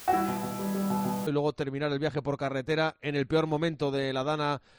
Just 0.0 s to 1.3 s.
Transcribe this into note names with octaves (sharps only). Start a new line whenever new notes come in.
F#4
G3 E4
B2
B2
G3
G3
B2
B2